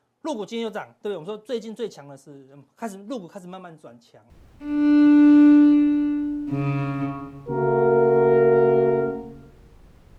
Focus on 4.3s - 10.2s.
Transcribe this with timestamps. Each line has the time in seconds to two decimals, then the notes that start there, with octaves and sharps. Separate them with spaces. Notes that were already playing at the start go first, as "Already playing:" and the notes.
4.65 D4
6.50 C#3
7.49 C#3 A3 A#3 F#4 A#4